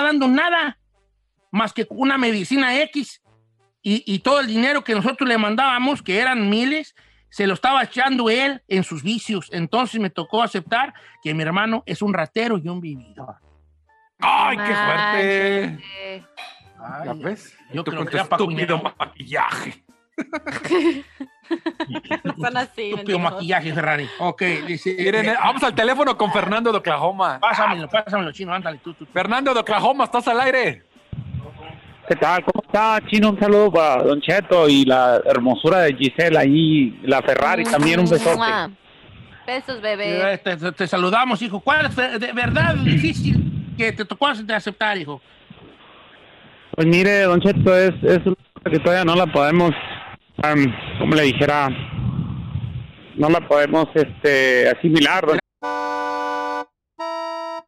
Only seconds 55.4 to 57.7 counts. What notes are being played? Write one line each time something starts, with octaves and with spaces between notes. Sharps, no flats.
D4 B4 F#5
E4 A#5